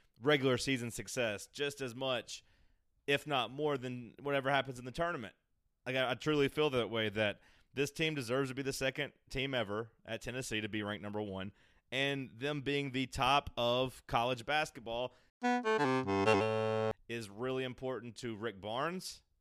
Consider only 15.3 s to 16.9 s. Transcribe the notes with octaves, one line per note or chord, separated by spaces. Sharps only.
B3
A3
D3
C3
G2
A2
G2
A2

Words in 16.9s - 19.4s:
is really important to Rick Barnes